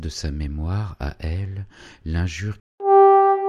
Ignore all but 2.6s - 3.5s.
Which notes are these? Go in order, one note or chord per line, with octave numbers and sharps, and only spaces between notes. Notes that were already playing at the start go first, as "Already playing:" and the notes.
G4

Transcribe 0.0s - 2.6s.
de sa mémoire à elle l'injure